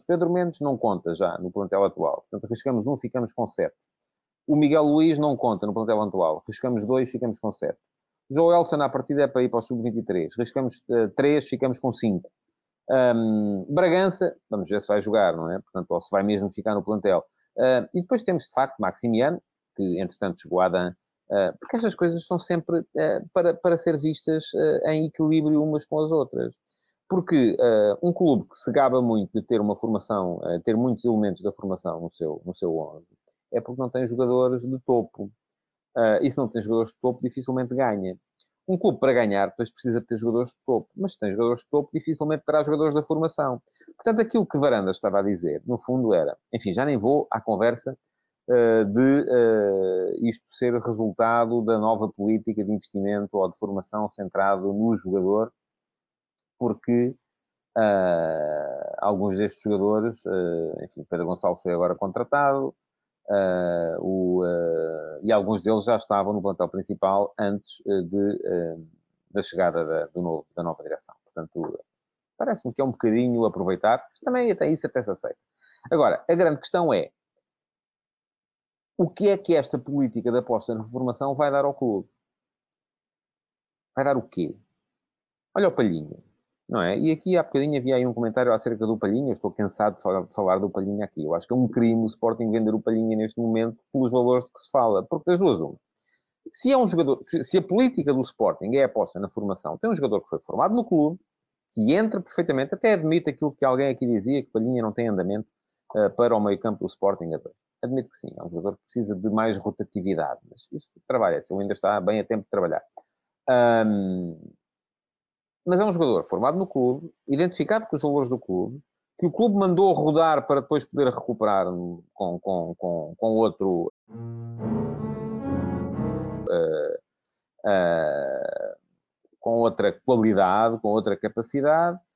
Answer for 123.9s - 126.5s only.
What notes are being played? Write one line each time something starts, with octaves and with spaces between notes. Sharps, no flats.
A#2
G1 E2 A#2 G3 A3
C#2 F#2 A3
F1 F2 G#2 F#3 C#4
C2 G2 D#3 E3 A3